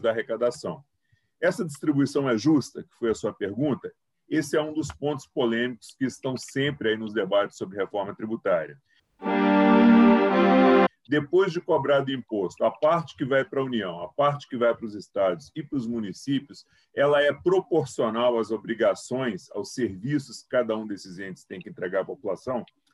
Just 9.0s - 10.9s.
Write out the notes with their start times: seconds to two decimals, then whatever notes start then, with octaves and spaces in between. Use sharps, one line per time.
9.24 G3 A#3 D4
10.31 G3 C4 F4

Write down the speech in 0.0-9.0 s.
da arrecadação. Essa distribuição é justa, que foi a sua pergunta? Esse é um dos pontos polêmicos que estão sempre aí nos debates sobre reforma tributária.